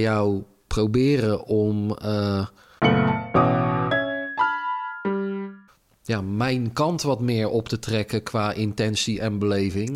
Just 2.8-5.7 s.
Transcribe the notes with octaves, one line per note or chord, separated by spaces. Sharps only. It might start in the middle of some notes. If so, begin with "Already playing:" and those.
F#1 A#2 A3 B3 C#7 F#7
A5
A1 B2 C#4 F#4 D6 D#6
C#4 E5 G#6
A5 B5 F6
G3